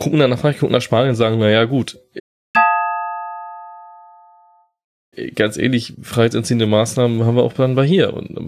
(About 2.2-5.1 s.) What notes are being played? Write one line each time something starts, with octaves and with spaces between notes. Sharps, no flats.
F5 A5 D#6 G#6 E7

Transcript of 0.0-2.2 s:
gucken dann nach Frankreich, gucken nach Spanien und sagen, na ja, gut,